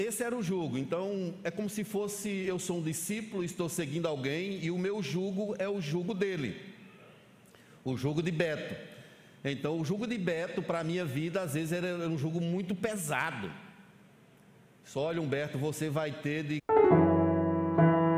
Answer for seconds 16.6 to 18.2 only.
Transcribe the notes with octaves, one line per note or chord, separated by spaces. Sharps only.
A4
G#4
F#4
F#2 E3 E4
E3 E4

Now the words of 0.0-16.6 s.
esse era o jugo. Então é como se fosse eu sou um discípulo, estou seguindo alguém e o meu jugo é o jugo dele. O jugo de Beto. Então o jugo de Beto para a minha vida às vezes era um jugo muito pesado. Só olha, Humberto, você vai ter de